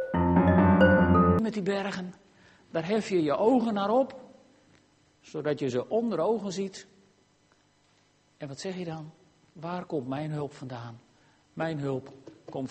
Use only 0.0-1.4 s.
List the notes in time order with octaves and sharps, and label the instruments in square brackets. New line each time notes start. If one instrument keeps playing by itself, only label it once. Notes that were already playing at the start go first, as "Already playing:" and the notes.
Already playing: [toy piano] C5
[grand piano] F2 [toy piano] E4
[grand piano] F#2
[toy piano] D#5
[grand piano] G2
[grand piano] G2 [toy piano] C5
[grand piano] F2
[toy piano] A4